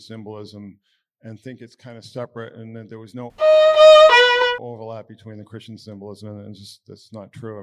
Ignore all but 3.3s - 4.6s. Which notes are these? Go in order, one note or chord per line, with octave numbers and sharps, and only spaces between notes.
D#5
D#5
B4